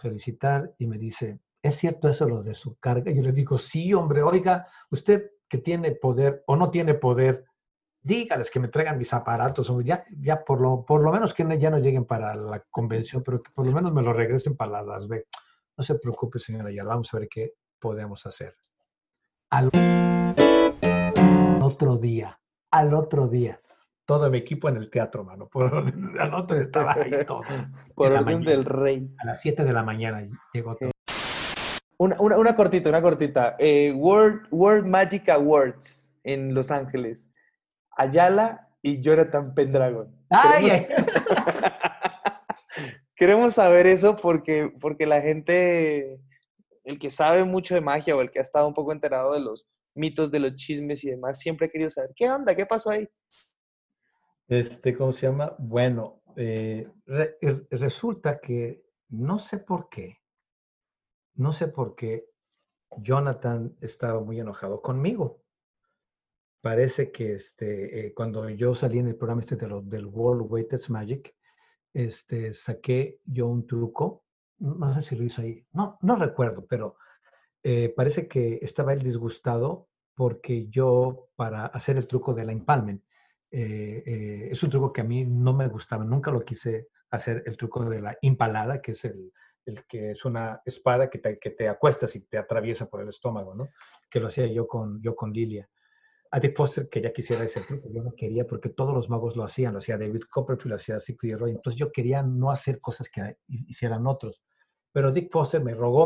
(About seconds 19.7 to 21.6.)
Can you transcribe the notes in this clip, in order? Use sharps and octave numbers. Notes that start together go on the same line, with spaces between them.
F3 A#3
C#4 D4 E4 A4 B4 D5
F2 A4 D#5
F2 D3 F3 F#3